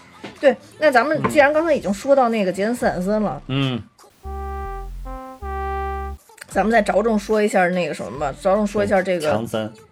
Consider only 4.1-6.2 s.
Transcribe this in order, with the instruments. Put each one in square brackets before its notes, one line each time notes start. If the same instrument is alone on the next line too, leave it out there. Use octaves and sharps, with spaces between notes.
[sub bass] C#2 [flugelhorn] G4
[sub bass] F1
[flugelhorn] C4
[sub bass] C#2 [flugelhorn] G4